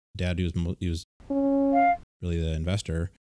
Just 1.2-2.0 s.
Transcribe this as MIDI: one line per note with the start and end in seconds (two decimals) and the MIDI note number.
1.31 1.88 61
1.73 1.91 77